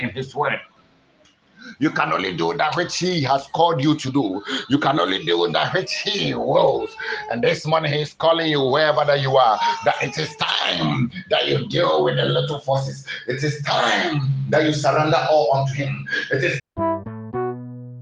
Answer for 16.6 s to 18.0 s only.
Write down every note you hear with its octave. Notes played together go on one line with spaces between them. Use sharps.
G2 G3 E4
A2 A3
B2 B3 F#4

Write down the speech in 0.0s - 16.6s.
in his word. You can only do that which He has called you to do. You can only do that which He wills. And this morning He's calling you wherever that you are. That it is time that you deal with the little forces. It is time that you surrender all unto Him. It is